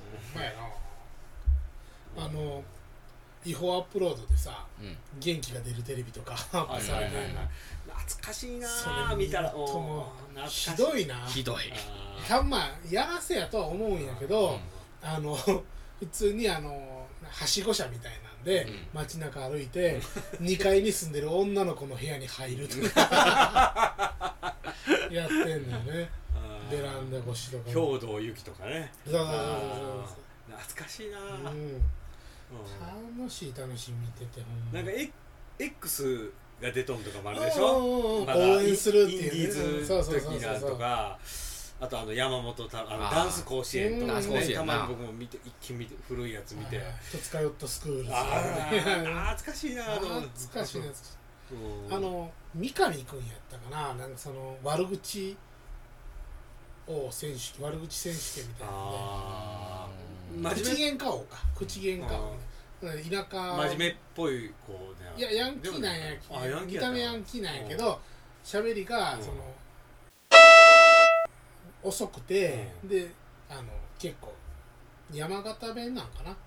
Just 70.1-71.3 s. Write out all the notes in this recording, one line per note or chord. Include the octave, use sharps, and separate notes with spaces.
E5